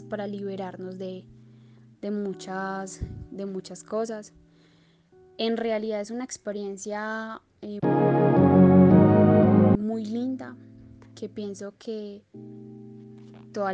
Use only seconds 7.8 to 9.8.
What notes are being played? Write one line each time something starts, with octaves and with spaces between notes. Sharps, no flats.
C#3 F3 A#3 D#4 G#4
F#2 C#3 F#3 C#4
G#2 D#3 A#3 D#4 F#4
G#2 F#3 C4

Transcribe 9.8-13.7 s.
muy linda que pienso que todas